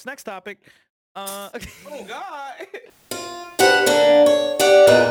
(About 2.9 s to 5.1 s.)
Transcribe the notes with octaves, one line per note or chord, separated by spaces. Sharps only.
F4
G2 G4 B4 C5 F#5
D3 A#3 D4
C#5
G4 D5 F#5
E2 A#2 F4 B4 D#5 A#5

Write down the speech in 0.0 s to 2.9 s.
Next topic. Uh, Oh God!